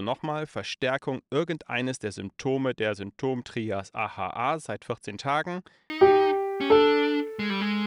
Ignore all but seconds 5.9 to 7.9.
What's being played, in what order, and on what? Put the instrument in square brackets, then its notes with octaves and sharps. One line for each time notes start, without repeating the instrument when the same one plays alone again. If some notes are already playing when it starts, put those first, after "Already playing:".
Already playing: [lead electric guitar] D#4
[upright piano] G4
[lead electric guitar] C#4
[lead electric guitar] D4 [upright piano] A4
[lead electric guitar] G#3
G3
G#3